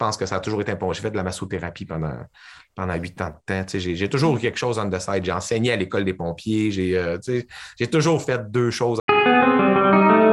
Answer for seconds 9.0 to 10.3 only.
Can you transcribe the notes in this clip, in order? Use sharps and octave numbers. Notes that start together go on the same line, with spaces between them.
G#4
B3
C4
G3
G3
D#4
A3